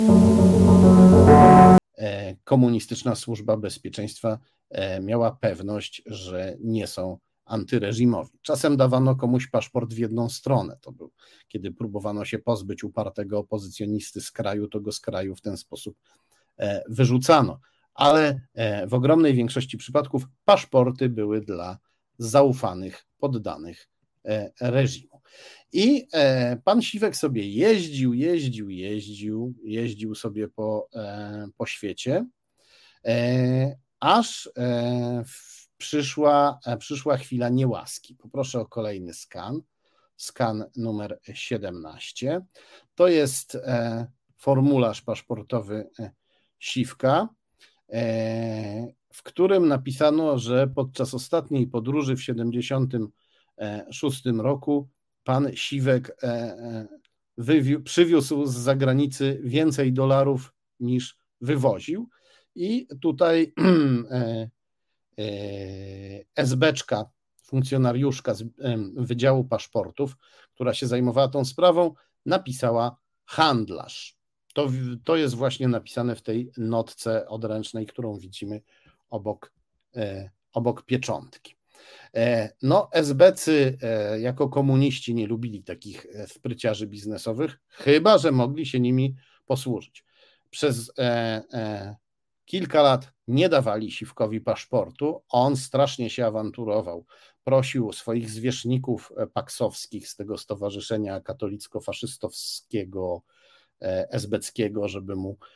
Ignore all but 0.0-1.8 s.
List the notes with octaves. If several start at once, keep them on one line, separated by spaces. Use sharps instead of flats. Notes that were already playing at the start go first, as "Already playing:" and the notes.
Already playing: A3
F#2
F#2
F#2
F#1
F#2
F#3
F#3
F#1
D3
F#3
F#3